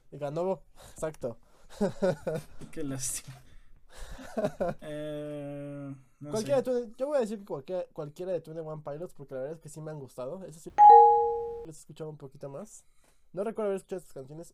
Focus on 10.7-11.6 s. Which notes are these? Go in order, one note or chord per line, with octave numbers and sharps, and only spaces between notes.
G#5
G5
A#4